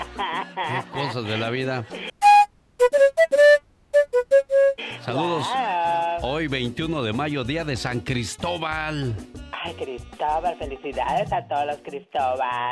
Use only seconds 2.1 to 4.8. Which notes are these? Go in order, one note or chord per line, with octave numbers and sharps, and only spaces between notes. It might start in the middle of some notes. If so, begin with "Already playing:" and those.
G#5
B4
D5
C#5
E5
C#5
D5
D5
B4
C#5
C#5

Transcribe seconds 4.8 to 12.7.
Saludos. Hoy, 21 de mayo, día de San Cristóbal. Ay, Cristóbal, felicidades a todos los Cristóbal.